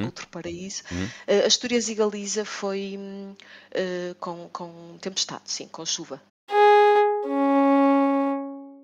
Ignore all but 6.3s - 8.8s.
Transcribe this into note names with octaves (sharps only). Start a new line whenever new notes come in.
G#4
C#4